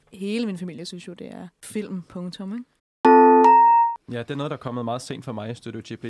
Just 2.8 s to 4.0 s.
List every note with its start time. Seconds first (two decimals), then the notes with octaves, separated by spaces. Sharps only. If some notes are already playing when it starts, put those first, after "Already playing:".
3.05 C4 F4 A4 A5
3.44 A#5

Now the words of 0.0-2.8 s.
hele min familie synes jo, det er film, punktum, ikke?